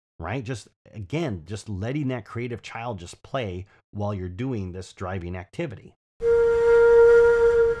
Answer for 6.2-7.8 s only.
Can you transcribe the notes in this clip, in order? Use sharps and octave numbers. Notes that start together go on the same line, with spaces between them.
A#4